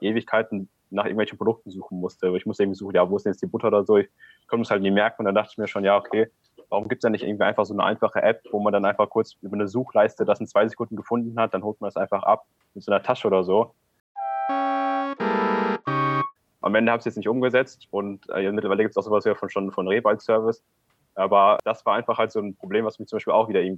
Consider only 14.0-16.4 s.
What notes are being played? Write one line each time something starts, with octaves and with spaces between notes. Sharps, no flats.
E5 G5
C#4
G3 G#3 A#3 E4 A4 B4
C#3 D#4 G4 C#6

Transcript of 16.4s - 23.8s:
Am Ende habe ich es jetzt nicht umgesetzt und äh, mittlerweile gibt es auch sowas ja von, schon von Rewe als Service. Aber das war einfach halt so ein Problem, was mich zum Beispiel auch wieder irgendwie